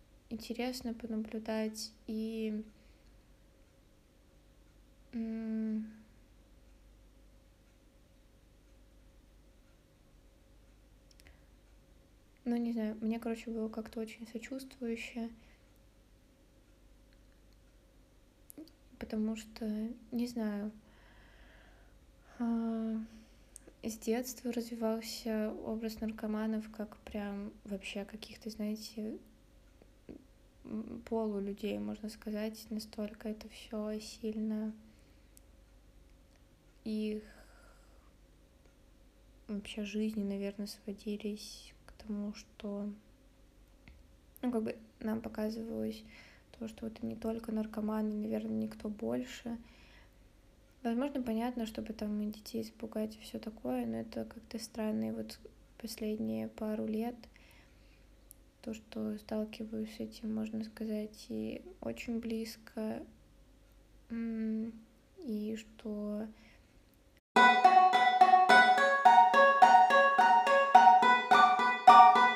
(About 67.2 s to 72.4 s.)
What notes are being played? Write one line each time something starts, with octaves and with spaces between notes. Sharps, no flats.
B4 F#5
F#4
B4 F#5
F#4
B4 F#5
C#5
F#5 A#5
C#5
F#5 A#5
C#5
F#5 A#5
C#5
F#5 A#5
B4
F#5 A#5 D6
B4
F#5 A#5 D6
B4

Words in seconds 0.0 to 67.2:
интересно понаблюдать и ну, не знаю, мне, короче, было как-то очень сочувствующе, потому что, не знаю, а, с детства развивался образ наркоманов как прям вообще каких-то, знаете, полу людей, можно сказать, настолько это все сильно их вообще жизни, наверное, сводились к тому, что ну, как бы нам показывалось то, что это не только наркоманы, наверное, никто больше— Возможно, понятно, чтобы там и детей испугать и все такое, но это как-то странно. И вот последние пару лет то, что сталкиваюсь с этим, можно сказать, и очень близко, и что